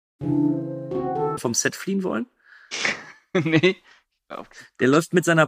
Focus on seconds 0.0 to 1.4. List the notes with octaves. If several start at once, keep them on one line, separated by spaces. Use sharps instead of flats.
C#3 E3 D4
C5
C4 F#4
D#3 A4